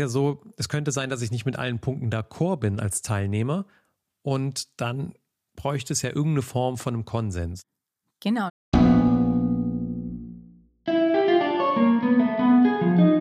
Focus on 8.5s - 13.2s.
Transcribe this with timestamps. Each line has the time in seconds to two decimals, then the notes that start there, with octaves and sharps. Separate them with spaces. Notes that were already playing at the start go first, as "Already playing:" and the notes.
8.73 A#1 B3
10.88 E4
11.14 G4
11.28 F4
11.41 D4
11.60 C#5
11.76 A#3
12.03 B3
12.20 A3
12.39 B3
12.65 G#4
12.81 F3
12.98 D#4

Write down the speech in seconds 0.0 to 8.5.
ja so, es könnte sein, dass ich nicht mit allen Punkten d'accord bin als Teilnehmer und dann bräuchte es ja irgendeine Form von einem Konsens. Genau,